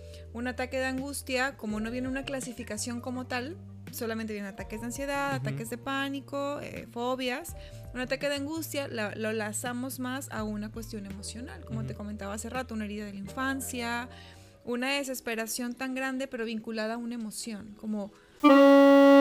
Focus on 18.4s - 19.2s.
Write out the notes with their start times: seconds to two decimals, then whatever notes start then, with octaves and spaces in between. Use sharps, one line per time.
18.44 D4
18.49 C#4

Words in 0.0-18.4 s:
un ataque de angustia, como no viene una clasificación como tal, solamente vienen ataques de ansiedad, ataques de pánico, eh, fobias. Un ataque de angustia la- lo lazamos más a una cuestión emocional, como te comentaba hace rato, una herida de la infancia, una desesperación tan grande pero vinculada a una emoción, como,